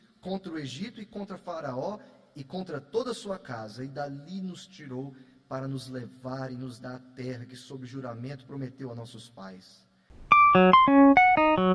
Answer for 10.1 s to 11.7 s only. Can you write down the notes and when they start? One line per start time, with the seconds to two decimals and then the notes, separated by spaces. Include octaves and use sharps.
10.32 D6
10.55 F#3
10.73 C6
10.88 C#4
11.17 F#5
11.37 D#4
11.58 F#3